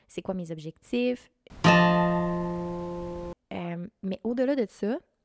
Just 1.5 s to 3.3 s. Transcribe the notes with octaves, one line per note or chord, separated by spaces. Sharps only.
F3 D#5 A5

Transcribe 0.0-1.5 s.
C'est quoi mes objectifs?